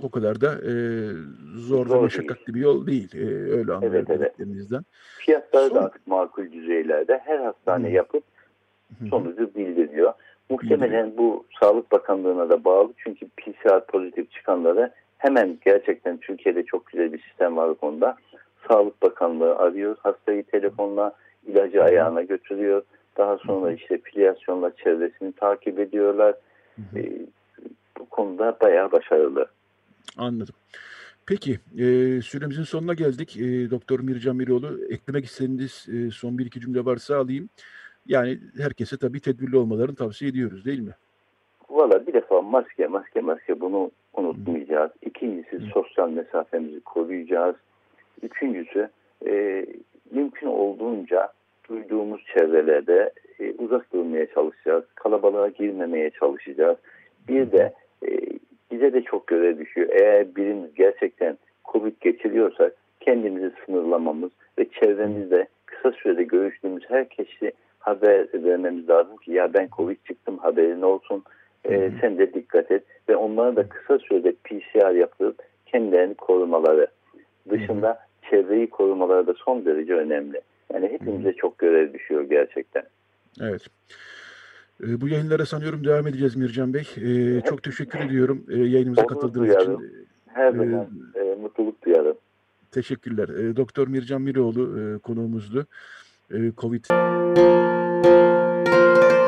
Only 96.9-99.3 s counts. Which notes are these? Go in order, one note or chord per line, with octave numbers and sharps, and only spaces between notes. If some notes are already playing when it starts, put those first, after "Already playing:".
Already playing: F3 A#3 D5
F3 A#3
F3 A#3
A#4
F3 A#3 C5
C5
D5
C5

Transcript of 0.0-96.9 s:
o kadar da e, zor, zor ve meşakkatli bir yol değil. E, öyle anlıyorum evet, evet. Fiyatları Son... da artık makul düzeylerde. Her hastane Hı. yapıp sonucu bildiriyor. Muhtemelen bu Sağlık Bakanlığı'na da bağlı. Çünkü PCR pozitif çıkanları hemen gerçekten Türkiye'de çok güzel bir sistem var bu konuda. Sağlık Bakanlığı arıyor, hastayı telefonla ilacı ayağına götürüyor. Daha sonra işte filyasyonla çevresini takip ediyorlar. Hı hı. E, bu konuda bayağı başarılı. Anladım. Peki, e, süremizin sonuna geldik. E, Doktor Mircan Miroğlu, eklemek istediğiniz e, son bir iki cümle varsa alayım. Yani herkese tabii tedbirli olmalarını tavsiye ediyoruz değil mi? Valla bir defa maske, maske, maske bunu unutmayacağız. İkincisi sosyal mesafemizi koruyacağız. Üçüncüsü e, mümkün olduğunca duyduğumuz çevrelerde e, uzak durmaya çalışacağız. Kalabalığa girmemeye çalışacağız. Bir de e, bize de çok görev düşüyor. Eğer birimiz gerçekten Covid geçiriyorsak kendimizi sınırlamamız ve çevremizde kısa sürede görüştüğümüz herkesi haber vermemiz lazım ki ya ben Covid çıktım haberin olsun e, sen de dikkat et ve onlara da kısa sürede PCR yaptırıp kendilerini korumaları dışında çevreyi korumaları da son derece önemli. Yani hepimize çok görev düşüyor gerçekten. Evet. E, bu yayınlara sanıyorum devam edeceğiz Mircan Bey. E, çok teşekkür ediyorum e, yayınımıza Onur katıldığınız duyarım. için. Her zaman e, mutluluk duyarım. Teşekkürler. E, Doktor Mircan Miroğlu e, konuğumuzdu. E, Covid